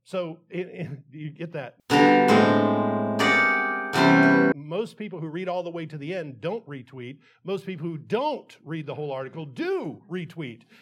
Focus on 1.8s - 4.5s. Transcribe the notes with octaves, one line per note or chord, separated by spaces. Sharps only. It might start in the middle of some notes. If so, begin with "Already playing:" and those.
B2 D3 G3 A#5
A2 G#3 C4
G4 G#4 A#4 D5 F5 F#5
E2 C3 G3 C#4 C6
B4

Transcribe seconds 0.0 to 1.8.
So it, it, you get that.